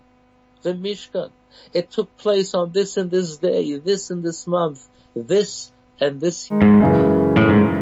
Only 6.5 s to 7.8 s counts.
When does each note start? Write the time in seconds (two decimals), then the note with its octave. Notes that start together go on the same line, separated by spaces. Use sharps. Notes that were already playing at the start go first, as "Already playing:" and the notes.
Already playing: D#3 G#3 D#4
6.62 G#2
6.80 F#2 C#3 E3
7.37 A2
7.49 G#2